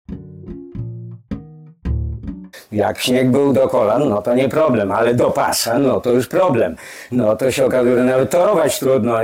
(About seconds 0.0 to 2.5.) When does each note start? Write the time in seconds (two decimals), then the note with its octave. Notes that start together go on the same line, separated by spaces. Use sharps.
0.09 F#2 D3
0.48 C#4 F4
0.75 A#2 F3
1.31 D#3 B3
1.85 D2 A2
2.23 F#3 D4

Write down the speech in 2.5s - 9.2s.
Jak śnieg był do kolan, no to nie problem, ale do pasa, no to już problem. No to się okazuje, że nawet torować trudno